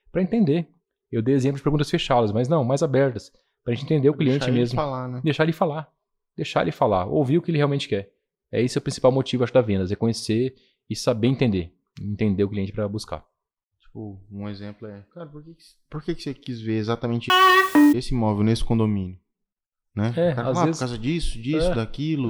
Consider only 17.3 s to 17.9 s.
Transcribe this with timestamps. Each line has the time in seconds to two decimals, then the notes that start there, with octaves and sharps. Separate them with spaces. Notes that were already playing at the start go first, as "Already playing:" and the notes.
Already playing: F#4
17.75 D4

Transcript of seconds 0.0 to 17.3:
Para entender. Eu dei exemplo de perguntas fechadas, mas não, mais abertas. Pra gente entender o cliente Deixar ele mesmo. falar, né? Deixar ele falar. Deixar ele falar. Ouvir o que ele realmente quer. É esse o principal motivo, acho, da vendas. É conhecer e saber entender. Entender o cliente para buscar. Tipo, um exemplo é, cara, por que, que, por que, que você quis ver exatamente